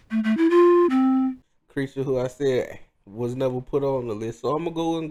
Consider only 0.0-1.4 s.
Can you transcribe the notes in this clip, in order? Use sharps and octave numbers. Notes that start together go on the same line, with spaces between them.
A3
A3
E4
F4
C4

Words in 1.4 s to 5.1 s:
creature who I said was never put on the list, so I'm gonna go and